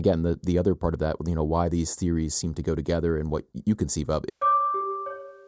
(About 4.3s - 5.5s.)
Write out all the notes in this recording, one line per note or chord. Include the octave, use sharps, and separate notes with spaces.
C#5 D6
G4
C#5